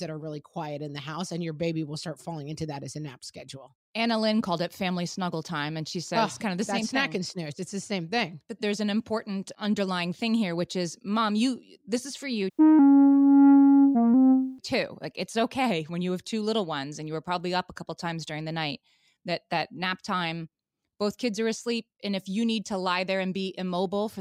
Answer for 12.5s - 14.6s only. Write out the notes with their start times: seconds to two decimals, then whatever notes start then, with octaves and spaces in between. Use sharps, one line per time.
12.59 D#4
12.79 C#4
13.95 A#3
14.14 C4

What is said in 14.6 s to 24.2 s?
too. Like it's okay when you have two little ones and you were probably up a couple times during the night. That that nap time both kids are asleep and if you need to lie there and be immobile for